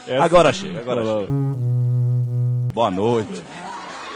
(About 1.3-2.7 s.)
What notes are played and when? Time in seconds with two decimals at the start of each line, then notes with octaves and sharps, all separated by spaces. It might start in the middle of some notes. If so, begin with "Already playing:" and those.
Already playing: C#3
1.58 B2
2.28 B2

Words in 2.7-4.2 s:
Boa noite.